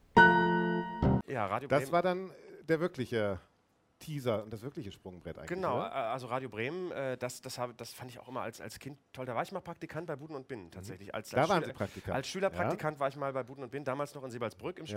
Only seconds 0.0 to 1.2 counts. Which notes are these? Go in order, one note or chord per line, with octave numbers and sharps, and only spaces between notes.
F3 A3 A#5 F#6
D#1 C3 G3